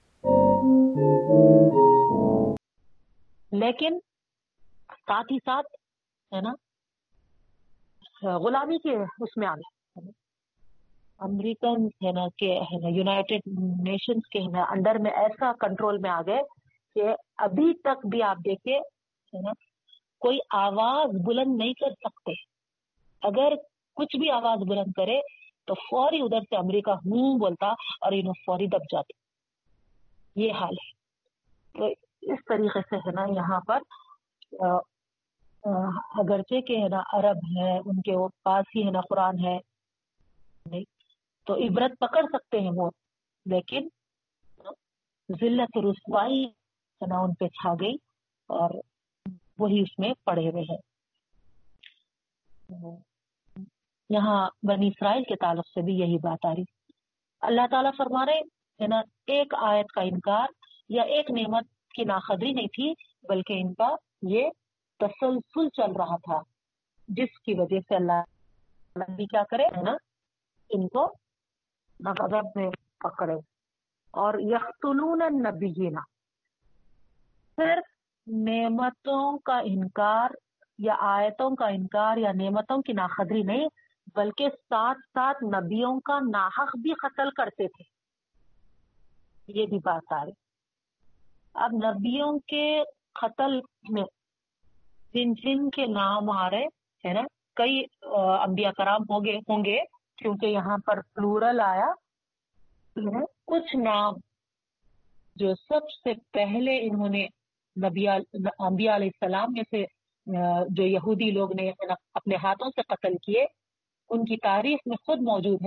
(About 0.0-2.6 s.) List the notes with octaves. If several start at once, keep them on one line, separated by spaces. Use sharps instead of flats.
G1 A#3 C4 C5 D5 A#5
C4
D3 F4 G#4 C5 A5
D#3 E3 A3 E4 C#5
C3 G#4 A#5
G1 C#2 A2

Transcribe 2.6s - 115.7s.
لیکن ساتھ ہی ساتھ ہے نا غلامی کے اس میں آ گئے امریکن ہے نا کہ ہے نا یونائٹیڈ نیشنز کے ہے نا انڈر میں ایسا کنٹرول میں آ گئے کہ ابھی تک بھی آپ دیکھیں ہے نا، کوئی آواز بلند نہیں کر سکتے۔ اگر کچھ بھی آواز بلند کرے تو فوری ادھر سے امریکہ ہوں بولتا اور انہوں فوری دب جاتے۔ یہ حال ہے۔ تو اس طریقے سے ہے نا یہاں پر اگرچہ کہ ہے نا عرب ہے، ان کے پاس ہی ہے نا قرآن ہے، نہیں۔ تو عبرت پکڑ سکتے ہیں وہ، لیکن ذلت رسوائی ہے نا ان پہ چھا گئی اور وہی اس میں پڑے ہوئے ہیں۔ یہاں بنی اسرائیل کے تعلق سے بھی یہی بات آ رہی۔ اللہ تعالیٰ فرما رہے ہے نا ایک آیت کا انکار یا ایک نعمت کی ناخدری نہیں تھی، بلکہ ان کا یہ تسلسل چل رہا تھا۔ جس کی وجہ سے اللہ بھی کیا کرے نا، ان کو غضب میں پکڑے۔ اور یختلون النبیین۔ صرف نعمتوں کا انکار یا آیتوں کا انکار یا نعمتوں کی ناخدری نہیں، بلکہ ساتھ ساتھ نبیوں کا ناحق بھی قتل کرتے تھے۔ یہ بھی بات آ رہی۔ اب نبیوں کے قتل میں جن جن کے نام آ رہے ہے نا، کئی انبیاء کرام ہوں گے ہوں گے، کیونکہ یہاں پر پلورل آیا۔ یعنی کچھ نام جو سب سے پہلے انہوں نے نبی انبیاء علیہ السلام میں سے جو یہودی لوگ نے اپنے ہاتھوں سے قتل کیے، ان کی تاریخ میں خود موجود